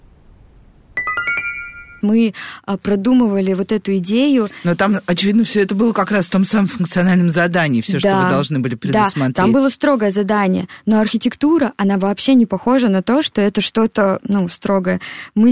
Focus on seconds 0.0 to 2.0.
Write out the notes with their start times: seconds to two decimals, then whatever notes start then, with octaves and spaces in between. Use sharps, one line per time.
0.97 B6
1.07 D#6
1.17 F6
1.27 C#7
1.37 D7